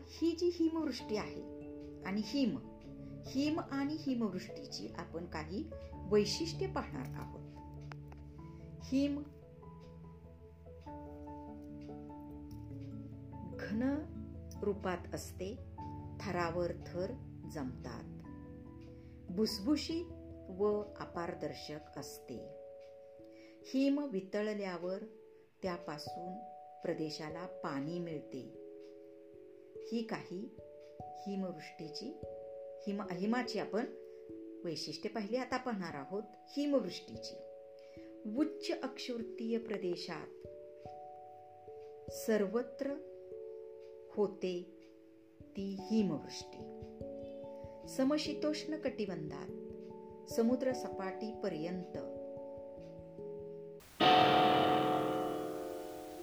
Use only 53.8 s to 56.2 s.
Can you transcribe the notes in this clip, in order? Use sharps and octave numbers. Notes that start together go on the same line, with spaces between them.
D#4 F4 F#4 A4 C5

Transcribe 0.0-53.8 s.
ही जी हिमवृष्टी आहे आणि हिम हिम आणि हिमवृष्टीची आपण काही वैशिष्ट्ये पाहणार आहोत. हिम घन रूपात असते थरावर थर जमतात. भुसभुशी व अपारदर्शक असते. हिम वितळल्यावर त्यापासून प्रदेशाला पाणी मिळते. ही काही हिमवृष्टीची हिम हिमाची आपण वैशिष्ट्ये पाहिली. आता पाहणार आहोत हिमवृष्टीची. उच्च अक्षवृत्तीय प्रदेशात सर्वत्र होते ती हिमवृष्टी. समशीतोष्ण कटिबंधात समुद्र सपाटीपर्यंत